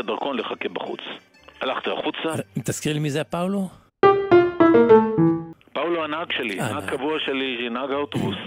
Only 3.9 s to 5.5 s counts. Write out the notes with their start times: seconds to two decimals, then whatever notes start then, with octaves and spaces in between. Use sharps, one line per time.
4.03 G4
4.31 F4
4.60 E4
4.74 A#3
4.89 A3
5.18 E3